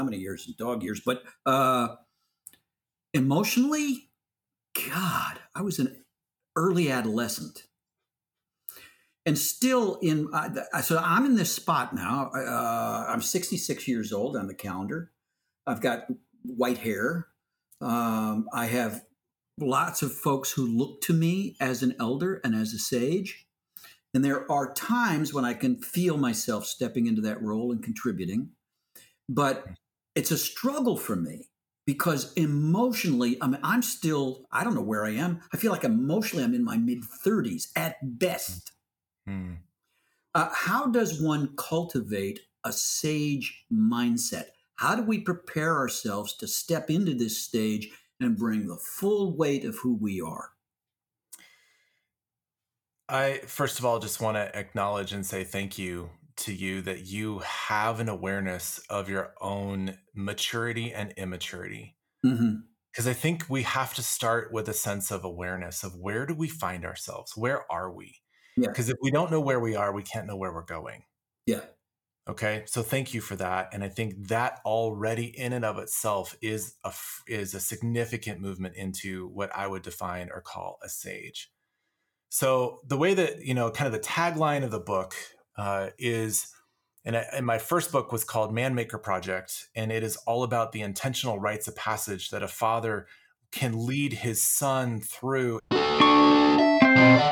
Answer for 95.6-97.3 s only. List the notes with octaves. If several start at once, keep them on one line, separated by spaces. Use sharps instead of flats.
F#4 A4
D4 C#6
E5
C4 C5
B1 B2
D5 F#5